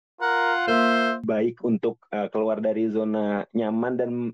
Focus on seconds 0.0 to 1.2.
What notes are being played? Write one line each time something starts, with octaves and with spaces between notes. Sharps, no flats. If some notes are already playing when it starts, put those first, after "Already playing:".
F4 A#4 F#5
A#3 C5 E5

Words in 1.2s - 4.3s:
baik untuk eh, keluar dari zona nyaman dan